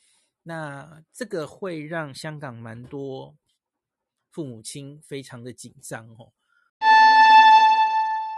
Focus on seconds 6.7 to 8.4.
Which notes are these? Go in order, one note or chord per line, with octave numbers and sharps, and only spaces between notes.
A5